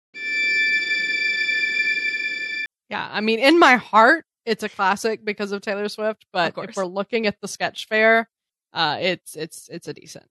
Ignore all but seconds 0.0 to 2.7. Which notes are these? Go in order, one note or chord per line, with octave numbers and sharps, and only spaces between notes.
A6 D7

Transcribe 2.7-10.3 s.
Yeah, I mean, in my heart, it's a classic because of Taylor Swift. But if we're looking at the sketch fare, uh, it's it's it's a decent.